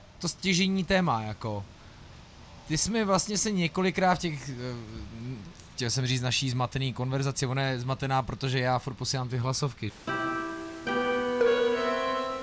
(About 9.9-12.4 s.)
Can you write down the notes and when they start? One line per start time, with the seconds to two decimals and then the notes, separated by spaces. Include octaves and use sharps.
10.07 E4 G4
10.87 B3 G4 G5
11.41 A#4 B4 C#5
11.74 C4 E5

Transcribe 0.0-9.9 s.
to stěžení téma, jako, ty jsme vlastně se několikrát v těch chtěl jsem říct naší zmatený konverzaci, ona je zmatená, protože já furt posílám ty hlasovky,